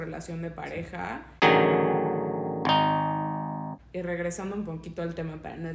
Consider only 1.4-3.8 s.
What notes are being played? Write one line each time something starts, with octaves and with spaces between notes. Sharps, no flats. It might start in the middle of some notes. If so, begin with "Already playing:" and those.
A1 D3 D#3 F#3 G#4
G#1 D#4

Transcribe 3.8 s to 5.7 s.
y regresando un poquito al tema para no